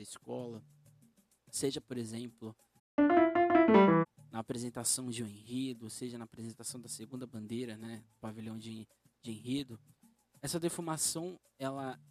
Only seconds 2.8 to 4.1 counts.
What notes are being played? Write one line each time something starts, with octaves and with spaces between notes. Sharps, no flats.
D4
F4
E4
F4
F4
E4
A3
G3
E3